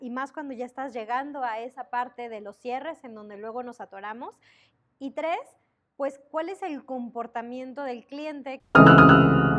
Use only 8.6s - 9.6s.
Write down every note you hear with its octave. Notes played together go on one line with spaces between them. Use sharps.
C#2 C#3 E3 A3 C4 D#6 F6
E6 F#6
D#6 F6
E6 F#6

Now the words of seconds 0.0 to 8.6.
y más cuando ya estás llegando a esa parte de los cierres en donde luego nos atoramos. Y tres, pues cuál es el comportamiento del cliente